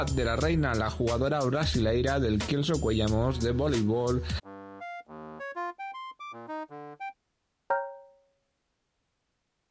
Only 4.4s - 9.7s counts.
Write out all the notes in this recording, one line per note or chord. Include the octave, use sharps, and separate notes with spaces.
G2
F5
D#2
C#5
F4
G5
C6
D6
A#2
D#4
D3
G5
C#5 G5 A#5 F6 G6